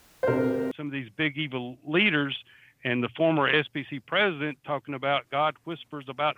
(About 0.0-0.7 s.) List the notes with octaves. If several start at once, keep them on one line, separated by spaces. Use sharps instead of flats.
C5
C3 A#4